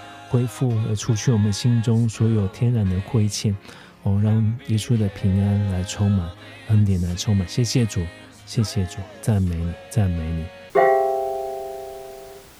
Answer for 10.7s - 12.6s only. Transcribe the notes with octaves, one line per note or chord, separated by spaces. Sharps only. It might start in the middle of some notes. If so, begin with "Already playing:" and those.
G4 G#4 C5 E5 F5 G5